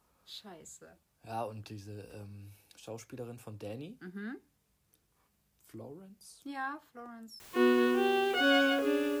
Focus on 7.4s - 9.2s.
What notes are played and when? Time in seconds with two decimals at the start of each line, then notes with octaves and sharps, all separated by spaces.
7.55 B3 F#4
7.95 G4
8.36 C#4 F#5
8.82 D4 G#4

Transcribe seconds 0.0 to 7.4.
Scheiße. Ja, und diese ähm, Schauspielerin von Danny, Mhm. Florence Ja, Florence.